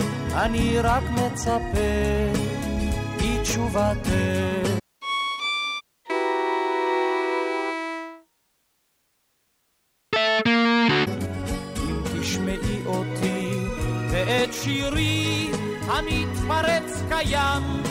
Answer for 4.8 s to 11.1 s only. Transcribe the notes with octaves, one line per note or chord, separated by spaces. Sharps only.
C#6
D6
E4 F#4 G4 B4 A#5
A4 E5
A#3
D3 F#4